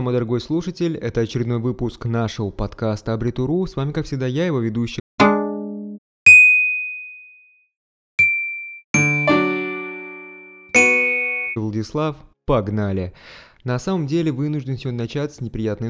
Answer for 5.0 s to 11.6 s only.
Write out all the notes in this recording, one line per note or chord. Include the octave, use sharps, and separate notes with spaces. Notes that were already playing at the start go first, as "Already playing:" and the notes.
G#3 D4
D#7
D7
D3 D7
F#3 D4 D5
B3 F#4 C#7 D#7